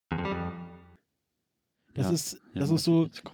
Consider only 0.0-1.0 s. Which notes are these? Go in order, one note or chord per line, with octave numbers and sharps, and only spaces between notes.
E2
F2
G3
F2